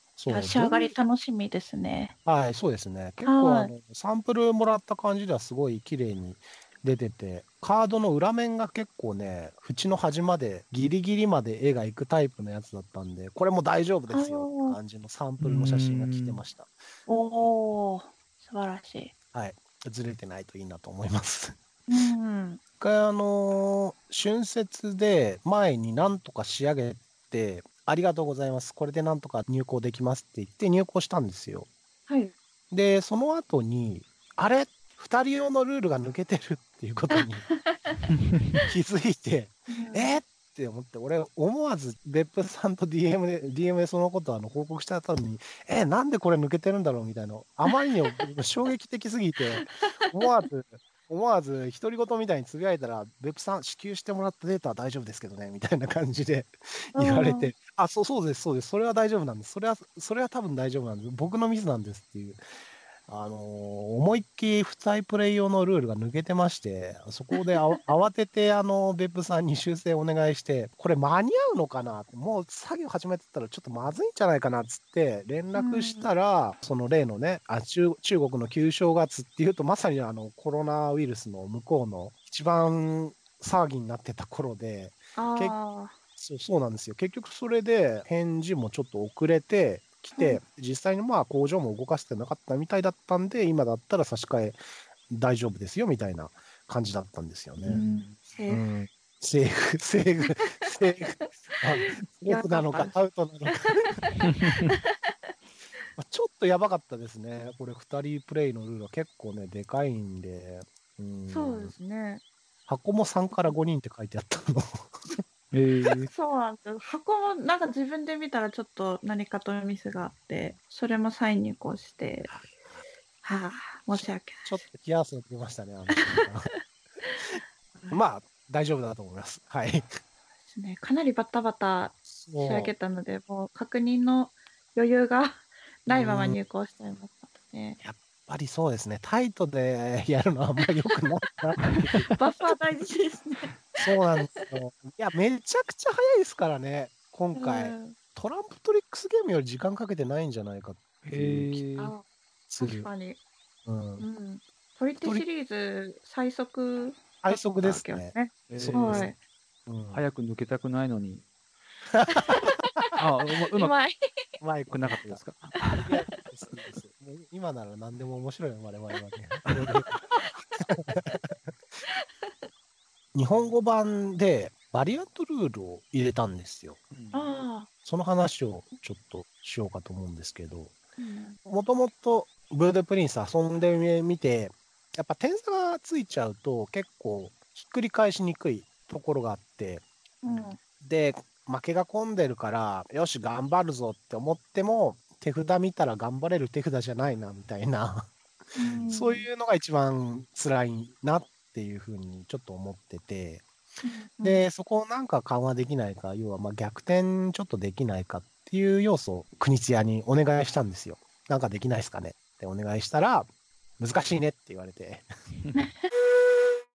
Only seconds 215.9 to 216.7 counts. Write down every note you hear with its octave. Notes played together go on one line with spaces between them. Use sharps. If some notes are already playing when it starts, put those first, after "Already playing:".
B4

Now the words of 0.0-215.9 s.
そう。仕上がり楽しみですね。はい、そうですね。結構、はいあの、サンプルもらった感じではすごい綺麗に出てて、カードの裏面が結構ね、縁の端まで、ギリギリまで絵が行くタイプのやつだったんで、これも大丈夫ですよって感じのサンプルの写真が来てました。おー。素晴らしい。はい。ずれてないといいなと思います。うん。一回あのー春節で前になんとか仕上げて、ありがとうございます。これでなんとか入稿できますって言って入稿したんですよ。はい。で、その後に、あれ？二人用のルールが抜けてるっていうことに気づいて、え？っ て思って、俺思わず別府さんと DM で、DM でそのことあの報告した後に、え、なんでこれ抜けてるんだろう？みたいな、あまりにも衝撃的すぎて、思わず、思わず独り言みたいにつぶやいたら、別府さん支給してもらったデータは大丈夫ですけどね、みたいな感じで言われて、あ、そう、そうです、そうです、それは大丈夫なんです。それは、それは多分大丈夫なんです。僕のミスなんですっていう。あのー思いっきり不対プレイ用のルールが抜けてまして、そこであ 慌てて、あの、別府さんに修正お願いして、これ間に合うのかなもう作業始めてたらちょっとまずいんじゃないかなっつって、連絡したら、その例のね、あ中、中国の旧正月っていうと、まさにあの、コロナウイルスの向こうの一番騒ぎになってた頃で、あそうそうなんですよ。結局それで返事もちょっと遅れてきて、実際にまあ工場も動かせてなかったみたいだったんで、今だったら差し替え大丈夫ですよみたいな感じだったんですよね。ん。セーフうん。セーフ、セーフ、セーフ。あセーフなのか、アウトなのか。まあちょっとやばかったですね。これ二人プレイのルールは結構ね、でかいんで。うん、そうですね。箱も3から5人って書いてあったの。えー、 そうなんですよ。箱もなんか自分で見たらちょっと何かとミスがあって、それもサインにこうして、はあ、申し訳ない。ちょっと冷や汗を出ましたね、まあ、大丈夫だと思います。はい。ですね。かなりバタバタ仕上げたので、もう確認の余裕がないまま入稿しちゃいましたね。やっぱりそうですね。タイトでやるのはあんまり良くないな。バッファー大事ですね。そうなんですよ。いや、めちゃくちゃ早いですからね、今回。うんトランプトリックスゲームより時間かけてないんじゃないかってえいう気がする。確かに。うん。うん。トリテシリーズ最速最速ですね。ね。えそうーはい。うん。早く抜けたくないのに。あ、うまうまくなかったですか？いや今なら何でも面白いよ、我々はね。日本語版でバリアントルールを入れたんですよ。ああ。その話をちょっとしようかと思うんですけど、うんもともとブードゥプリンス遊んでみて、やっぱ点差がついちゃうと結構ひっくり返しにくいところがあって、うん。で、負けが込んでるから、よし、頑張るぞって思っても、手札見たら頑張れる手札じゃないな、みたいな、そういうのが一番辛いなっていうふうにちょっと思ってて、うん、で、そこをなんか緩和できないか、要はまあ逆転ちょっとできないかっていう要素を国津屋にお願いしたんですよ。なんかできないですかね？ってお願いしたら、難しいねって言われて。